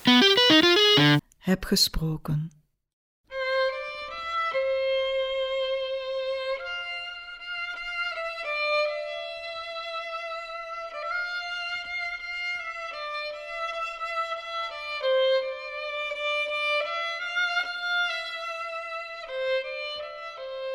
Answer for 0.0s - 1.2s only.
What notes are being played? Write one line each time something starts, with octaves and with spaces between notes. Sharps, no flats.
B3
G4
B4
D#4
F4
G#4
D3